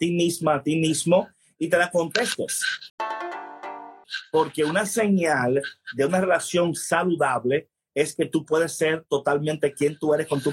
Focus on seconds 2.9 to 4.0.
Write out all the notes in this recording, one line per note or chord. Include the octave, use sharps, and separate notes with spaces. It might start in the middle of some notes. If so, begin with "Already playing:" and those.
D3 A3 A4
A4
F4
D3 G3 A#3
D3 G3 A#3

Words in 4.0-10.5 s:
Porque una señal de una relación saludable es que tú puedes ser totalmente quien tú eres con tu